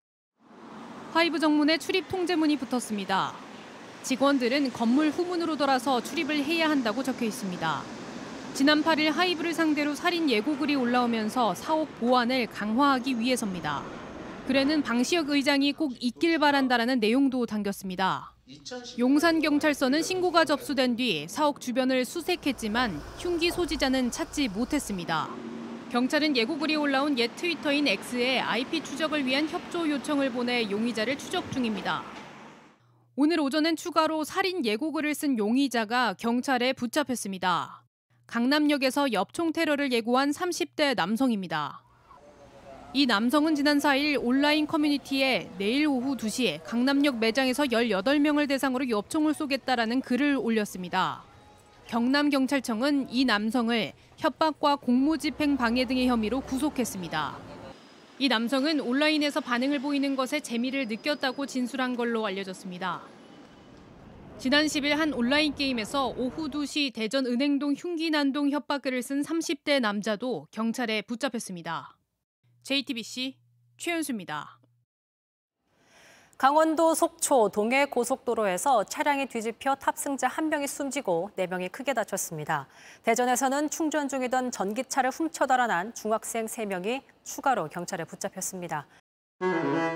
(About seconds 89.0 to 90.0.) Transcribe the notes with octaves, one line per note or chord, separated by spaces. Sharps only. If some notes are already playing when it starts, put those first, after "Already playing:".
F#3
E3
C#3
E3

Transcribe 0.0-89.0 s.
하이브 정문에 출입 통제문이 붙었습니다. 직원들은 건물 후문으로 돌아서 출입을 해야 한다고 적혀 있습니다. 지난 8일 하이브를 상대로 살인 예고글이 올라오면서 사옥 보안을 강화하기 위해서입니다. 글에는 방시혁 의장이 꼭 있길 바란다라는 내용도 담겼습니다. 용산경찰서는 신고가 접수된 뒤 사옥 주변을 수색했지만 흉기 소지자는 찾지 못했습니다. 경찰은 예고글이 올라온 옛 트위터인 X에 IP 추적을 위한 협조 요청을 보내 용의자를 추적 중입니다. 오늘 오전엔 추가로 살인 예고글을 쓴 용의자가 경찰에 붙잡혔습니다. 강남역에서 엽총 테러를 예고한 30대 남성입니다. 이 남성은 지난 4일 온라인 커뮤니티에 내일 오후 2시에 강남역 매장에서 18명을 대상으로 엽총을 쏘겠다라는 글을 올렸습니다. 경남경찰청은 이 남성을 협박과 공무집행 방해 등의 혐의로 구속했습니다. 이 남성은 온라인에서 반응을 보이는 것에 재미를 느꼈다고 진술한 걸로 알려졌습니다. 지난 10일 한 온라인 게임에서 오후 2시 대전 은행동 흉기 난동 협박글을 쓴 30대 남자도 경찰에 붙잡혔습니다. JTBC 최연수입니다. 강원도 속초 동해 고속도로에서 차량이 뒤집혀 탑승자 한 명이 숨지고 네 명이 크게 다쳤습니다. 대전에서는 충전 중이던 전기차를 훔쳐 달아난 중학생 세 명이 추가로 경찰에 붙잡혔습니다.